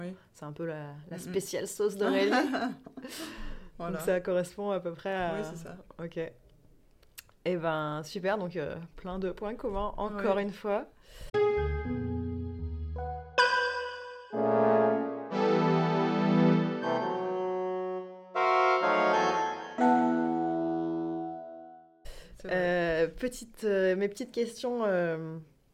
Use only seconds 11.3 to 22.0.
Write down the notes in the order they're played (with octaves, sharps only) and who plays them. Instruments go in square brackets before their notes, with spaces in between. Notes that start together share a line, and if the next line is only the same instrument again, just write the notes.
[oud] G#4
[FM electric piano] D2 G6
F2 A#2 B3
D#2
B4 F#5
[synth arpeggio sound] B4 B5 G6
[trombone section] A#2 A3 C#4 G#4
[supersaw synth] E3 G3 B3 A4
[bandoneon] C3 E3 A3 G6
F#3
F#4 A#4 C5 E5 F5
F3 F#3 A3 D#4 C#5 F5
E2 F#3 F#4 A4 G#5 G6
[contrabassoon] E2 [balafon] B3 B4 A5 [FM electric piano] E5 F#5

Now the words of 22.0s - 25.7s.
Euh, petite, euh, mes petites questions, euh,